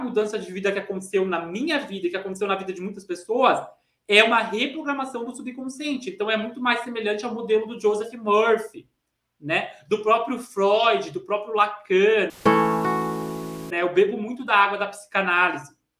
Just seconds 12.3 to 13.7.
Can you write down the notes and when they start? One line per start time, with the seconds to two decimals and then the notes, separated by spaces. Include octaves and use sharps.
12.45 E3 A3 C#4 C#5
12.84 F#4